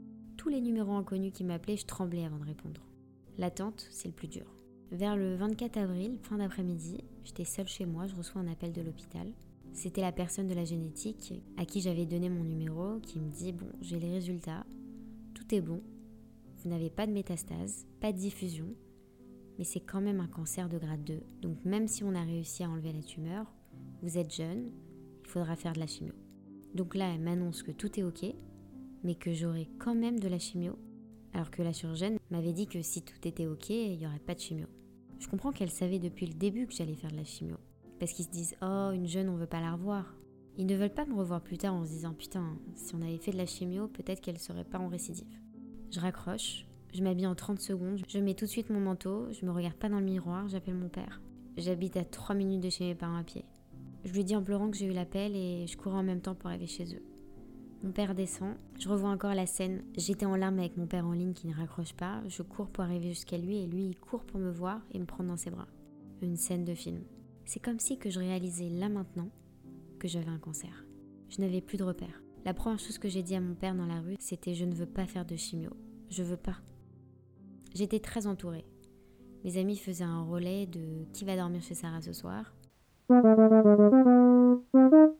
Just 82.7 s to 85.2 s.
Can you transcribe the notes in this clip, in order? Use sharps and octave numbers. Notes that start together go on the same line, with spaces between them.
B3
A3
A3
A3
G#3
G#3
C4
B3
C4
D#4